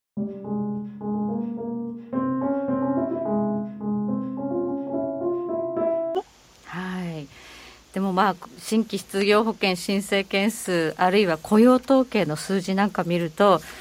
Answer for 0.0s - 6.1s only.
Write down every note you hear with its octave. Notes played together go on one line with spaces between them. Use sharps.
G3
G#3
G#3
G#3
A#3
A#3
C4
C#4
C4
C#4
E4
E4
G#3
G#3
C4
C#4
F4
C#4
C#4
E4
F4
E4
E4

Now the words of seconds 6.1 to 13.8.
うん、はいでもまあ新規失業保険申請件数あるいは雇用統計の数字なんか見ると